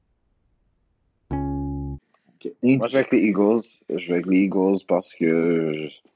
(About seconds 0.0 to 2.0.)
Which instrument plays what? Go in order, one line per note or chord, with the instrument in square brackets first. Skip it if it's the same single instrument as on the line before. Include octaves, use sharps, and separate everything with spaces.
[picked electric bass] C#2 C#4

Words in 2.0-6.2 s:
Moi, je vais avec les Eagles. Je les Eagles parce que